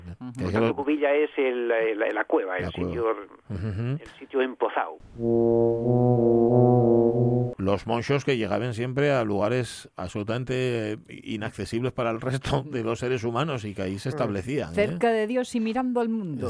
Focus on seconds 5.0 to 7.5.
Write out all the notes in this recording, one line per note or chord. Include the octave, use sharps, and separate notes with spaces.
A#2
B2
A#2
B2
A#2
B2